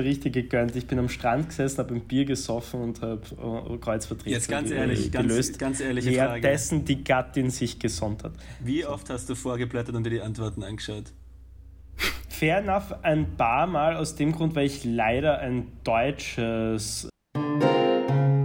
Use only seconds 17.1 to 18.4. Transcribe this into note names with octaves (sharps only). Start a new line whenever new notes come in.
D3
G#3 C4 F4 A#4
C#3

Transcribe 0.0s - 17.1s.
richtig gegönnt. Ich bin am Strand gesessen, habe ein Bier gesoffen und habe äh, Kreuzworträtsel Jetzt ganz ehrlich, ganz, gelöst. ganz ehrliche Frage. Währenddessen die Gattin sich gesonnt hat. Wie oft hast du vorgeblättert und dir die Antworten angeschaut? Fair enough, ein paar Mal aus dem Grund, weil ich leider ein deutsches